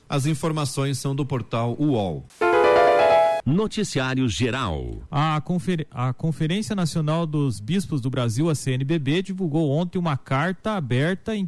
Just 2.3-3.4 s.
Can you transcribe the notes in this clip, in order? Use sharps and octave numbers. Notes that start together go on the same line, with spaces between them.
F4 A4
G#4 B4
B4 D5
D5 F5
D5 F5
E5 G#5
E5 G#5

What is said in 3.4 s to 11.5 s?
Noticiário Geral. A, confer... a Conferência Nacional dos Bispos do Brasil, a CNBB, divulgou ontem uma carta aberta em